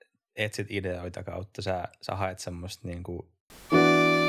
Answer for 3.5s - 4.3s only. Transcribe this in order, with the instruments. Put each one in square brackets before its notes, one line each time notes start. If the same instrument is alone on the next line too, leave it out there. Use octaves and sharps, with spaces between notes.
[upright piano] E3 B3 D4 F#4 [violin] D5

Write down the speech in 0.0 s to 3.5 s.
etsit ideoita kautta, sä, sä haet semmoista niin kuin